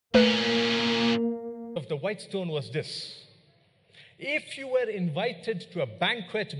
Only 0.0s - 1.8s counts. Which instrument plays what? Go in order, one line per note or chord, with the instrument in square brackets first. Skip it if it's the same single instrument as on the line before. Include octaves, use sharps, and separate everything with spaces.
[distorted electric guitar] A#2 C#4 [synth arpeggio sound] A3 B4 [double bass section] A#3